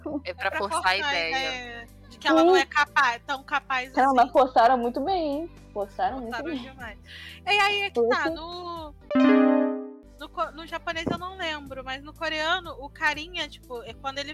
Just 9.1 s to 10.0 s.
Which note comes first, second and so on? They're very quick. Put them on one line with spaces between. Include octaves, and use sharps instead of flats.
D5 C4 D#5 D4 G#4